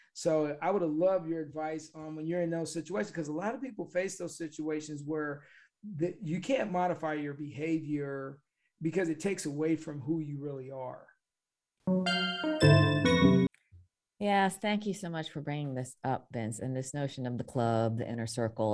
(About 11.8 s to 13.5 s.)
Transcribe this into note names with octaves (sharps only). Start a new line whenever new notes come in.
F#3
F5 F6 G6
D#4
G#2 D3 E4 C5 A6 E7
F2 B4 C#6 A#6
F#2 C3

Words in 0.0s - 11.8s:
so i would have loved your advice on when you're in those situations because a lot of people face those situations where that you can't modify your behavior because it takes away from who you really are